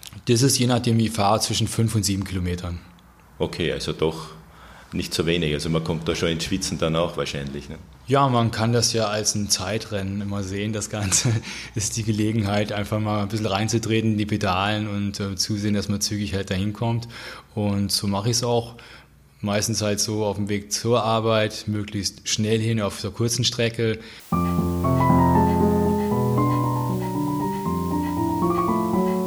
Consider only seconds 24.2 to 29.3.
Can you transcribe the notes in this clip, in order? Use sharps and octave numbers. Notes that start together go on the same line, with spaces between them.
F2 D6
F2
C3 C#6
B5
F2
A#5
G#3 A5
G#3
G#3 A5
B2 B5
D4 C6
B5
D4 A#5
A5
F#3
A#5
D3 B5
B5
G3 A#5
F2 C6
D4 A#5
B5
A2 A#5
A#5
F3 C#6
D6
C#6
A3 B5
F#3 B5